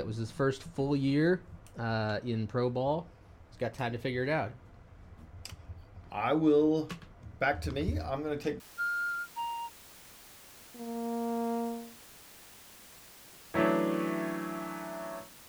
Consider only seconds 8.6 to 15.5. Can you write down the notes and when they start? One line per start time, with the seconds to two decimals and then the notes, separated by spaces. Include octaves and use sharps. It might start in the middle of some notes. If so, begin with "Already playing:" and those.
8.78 F6
9.36 A#5
10.76 A#3
13.54 E3 F#3 A3 C#4 D4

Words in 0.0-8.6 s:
That was his first full year uh, in pro ball. He's got time to figure it out. I will. Back to me. I'm going to take